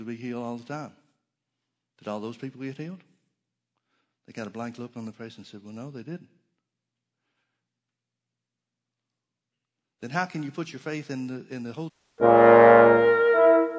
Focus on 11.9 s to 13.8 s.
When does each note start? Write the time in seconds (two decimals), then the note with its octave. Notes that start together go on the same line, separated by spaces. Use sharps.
12.21 C#2 A#2 A#4
13.34 E4